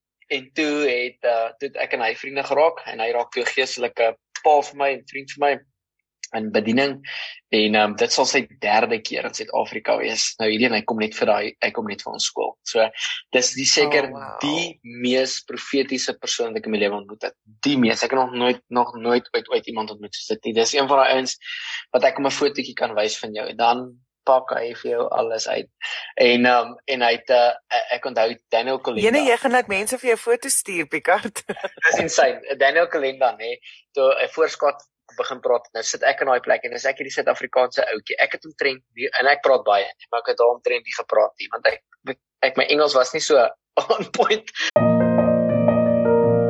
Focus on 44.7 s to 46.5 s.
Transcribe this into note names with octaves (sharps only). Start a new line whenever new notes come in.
A#2 F3 A#3 D#5
C5
D#5
D5
A#2 F3 A#3 D5
D#5
D5
A#4
A#2 F3 A#3 D5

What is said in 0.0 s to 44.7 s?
en toe het uh toe het ek en hy vriende geraak en hy raak toe geestelike pa vir my en vriend vir my in bediening en um, dit sal sy derde keer in Suid-Afrika wees. Nou hierdie en hy kom net vir daai hy kom net vir ons skool. So dis die seker oh, wow. die mees profetiese persoon wat ek in my lewe ontmoet het. Die mees ek het nog nooit nog nooit ooit ooit iemand ontmoet soos dit. Dis een van daai ouens wat ek 'n fotootjie kan wys van jou. Dan pak hy vir jou alles uit. En um en hy het uh, ek onthou Daniel Kolenda. Jene jy gaan net mense vir jou foto's stuur, Picard. Dis insane. Daniel Kolenda, nê. Toe hy voorskot begin praat. Nou sit ek in daai plek en dis ek hierdie Suid-Afrikaanse ouetjie. Ek het omtrent en ek praat baie, maar ek het daar omtrent nie gepraat nie want ek ek my Engels was nie so on point.